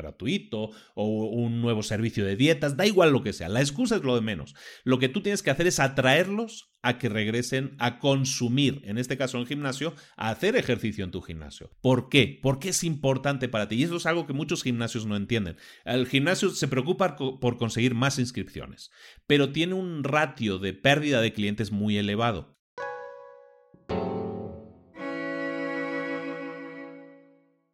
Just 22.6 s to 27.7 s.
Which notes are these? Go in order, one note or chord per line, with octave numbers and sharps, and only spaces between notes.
B4 C#5 G#5
F2 G#2 C3 F#3 A3 C4
E3 C#4